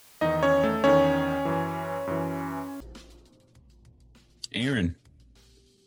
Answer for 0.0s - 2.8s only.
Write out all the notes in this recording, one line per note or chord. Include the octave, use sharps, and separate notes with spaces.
E2 D#3 D#4 D#5
C#4 C#5
A3 A4
E2 D#3 C#4 C#5
F#2 E3
F#2 E3